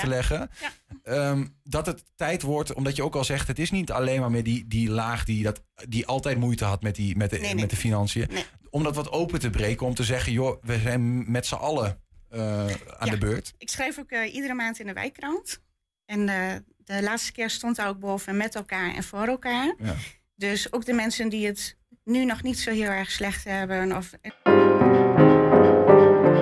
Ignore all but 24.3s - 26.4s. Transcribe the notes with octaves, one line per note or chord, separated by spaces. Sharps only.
G#2 G3 C4 F4
B2 G3 C4
D#2 D#3 G#3 C4
G2 F3 G#3 B3 D#4
G#2 D#3 G3 D4 G4
D3 F3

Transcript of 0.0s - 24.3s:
te leggen. Ja. Ehm, dat het tijd wordt, omdat je ook al zegt, het is niet alleen maar meer die, die laag die, dat, die altijd moeite had met, die, met, de, Nee, nee. met de financiën. Nee. Om dat wat open te breken, om te zeggen, joh, we zijn met z'n allen eh, aan de beurt. Ik schrijf ook eh, iedere maand in de wijkkrant. En eh, de laatste keer stond daar ook boven met elkaar en voor elkaar. Ja. Dus ook de mensen die het nu nog niet zo heel erg slecht hebben of